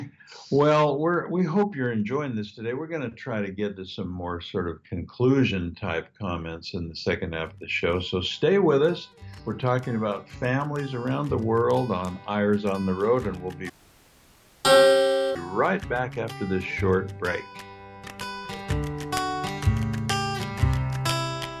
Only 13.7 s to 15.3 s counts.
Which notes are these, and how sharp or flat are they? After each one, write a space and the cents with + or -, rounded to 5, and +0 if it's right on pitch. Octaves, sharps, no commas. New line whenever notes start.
C#4 -45 G4 +0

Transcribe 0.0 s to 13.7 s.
Well, we're we hope you're enjoying this today. We're going to try to get to some more sort of conclusion type comments in the second half of the show. So stay with us. We're talking about families around the world on Eyres on the Road, and we'll be